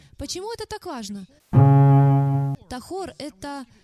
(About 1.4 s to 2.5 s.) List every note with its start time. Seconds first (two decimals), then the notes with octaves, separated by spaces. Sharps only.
1.53 C#3